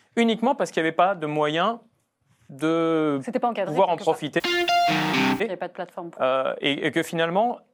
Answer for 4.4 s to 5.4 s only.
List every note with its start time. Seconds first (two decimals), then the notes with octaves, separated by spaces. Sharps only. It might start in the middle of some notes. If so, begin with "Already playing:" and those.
4.45 F4
4.69 F5
4.88 F#2 D#3
5.14 G2 C3